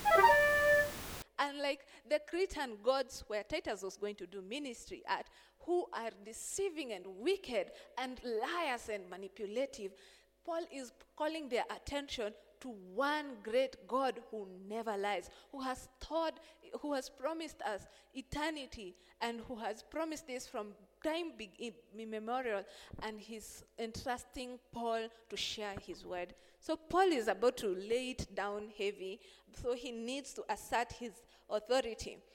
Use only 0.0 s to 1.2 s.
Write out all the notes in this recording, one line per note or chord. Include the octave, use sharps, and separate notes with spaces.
G#5
E5
G4
A#5
D5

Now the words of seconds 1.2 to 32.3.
And like the Cretan gods where Titus was going to do ministry at, who are deceiving and wicked and liars and manipulative. Paul is calling their attention to one great God who never lies, who has taught, who has promised us eternity, and who has promised this from time immemorial, and he's entrusting Paul to share his word. So Paul is about to lay it down heavy, so he needs to assert his authority.